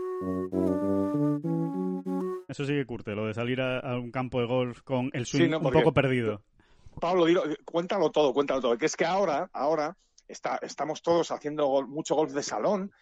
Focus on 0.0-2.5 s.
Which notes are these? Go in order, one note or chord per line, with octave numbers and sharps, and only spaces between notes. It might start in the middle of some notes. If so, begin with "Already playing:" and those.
Already playing: F#4
F#2
F#2 E4
D4
G2
D3
E3 C#4
F#3
F#3 C#4
F#4